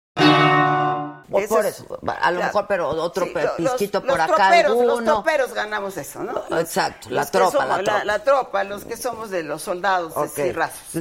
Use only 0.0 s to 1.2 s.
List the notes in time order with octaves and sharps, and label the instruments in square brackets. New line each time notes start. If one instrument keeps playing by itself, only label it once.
[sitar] A#2 D3 F#4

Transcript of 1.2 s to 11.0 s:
Por- por es- eso, a lo mejor, pero otro pizquito los- por los acá, troperos, Los alguno. troperos ganamos eso, ¿no? Los- Exacto, la los tropa, somos- la tropa. La, tropa, los que somos de los soldados Ok. así rasos, ¿no?